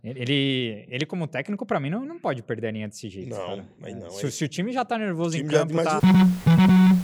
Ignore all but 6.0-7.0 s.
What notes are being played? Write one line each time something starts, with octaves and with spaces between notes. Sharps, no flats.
F#3
F#3
E3
F#3
F#3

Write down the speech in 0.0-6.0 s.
Ele, ele, como técnico, pra mim, não, não pode perder a linha desse jeito. Não, cara. mas É, não, Se, se o time já tá O nervoso em já- campo, imagina,